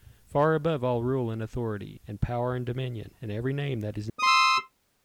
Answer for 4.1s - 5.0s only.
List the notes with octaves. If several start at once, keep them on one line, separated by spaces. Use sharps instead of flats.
C6 D#6 E6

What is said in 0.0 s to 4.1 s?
far above all rule and authority, and power and dominion, and every name that is